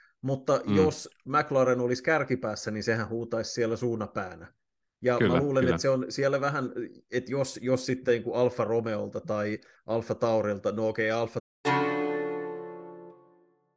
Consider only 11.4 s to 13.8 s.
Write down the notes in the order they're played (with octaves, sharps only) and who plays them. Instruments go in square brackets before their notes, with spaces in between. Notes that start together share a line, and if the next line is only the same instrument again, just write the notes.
[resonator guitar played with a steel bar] C#3 F3 D4 F#4 A4